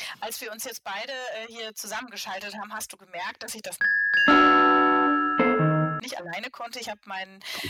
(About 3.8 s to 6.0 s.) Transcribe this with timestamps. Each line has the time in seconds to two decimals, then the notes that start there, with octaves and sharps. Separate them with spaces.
3.81 G#6 A6
4.14 G#6 F7
4.28 D4 F#4 B4 E6 F6
5.39 B3 A4 C5
5.59 D#3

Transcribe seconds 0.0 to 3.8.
Als wir uns jetzt beide äh, hier zusammengeschaltet haben, hast du gemerkt, dass ich das